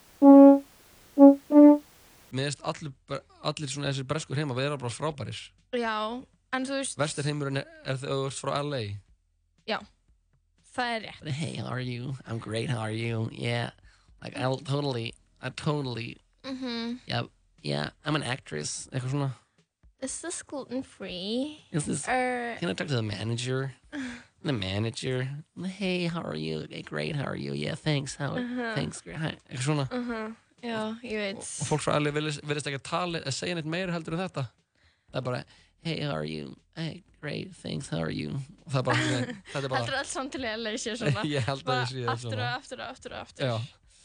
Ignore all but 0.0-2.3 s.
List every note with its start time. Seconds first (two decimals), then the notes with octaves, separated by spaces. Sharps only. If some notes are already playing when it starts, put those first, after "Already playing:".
0.22 C#4
1.18 C#4
1.51 D4